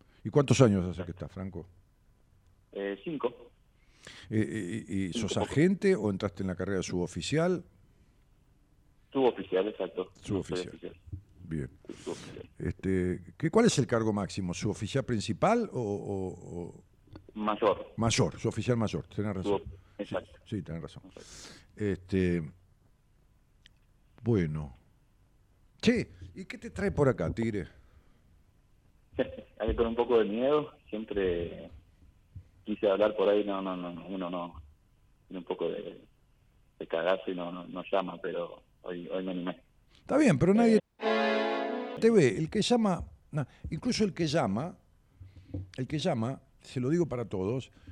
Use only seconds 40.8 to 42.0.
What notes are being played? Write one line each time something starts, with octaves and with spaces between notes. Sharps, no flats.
A3 C#4 F4 G#4 B4
B3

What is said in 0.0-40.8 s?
¿Y cuántos años hace que estás, Franco? Eh, cinco. Eh, eh, ¿Y, y sos agente o entraste en la carrera suboficial? Suboficial, exacto. Suboficial. Bien. Suboficial. Este, ¿qué, ¿Cuál es el cargo máximo? ¿Suboficial principal o, o- o Mayor. mayor? Suboficial mayor, tenés razón. Exacto. Sí, sí, tenés razón. Este, bueno. Che, ¿y qué te trae por acá, Tigre? Ahí con un poco de miedo, siempre quise hablar por ahí, no, no, no, no, uno no, tiene un poco de, de cagazo y no, no, no llama, pero hoy, hoy me animé. Está bien, pero nadie Eh.